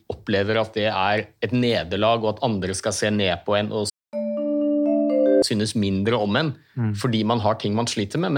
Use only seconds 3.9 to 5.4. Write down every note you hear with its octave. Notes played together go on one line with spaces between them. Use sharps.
A3 D5
D4
D4
A3 E5
D4 C5
G4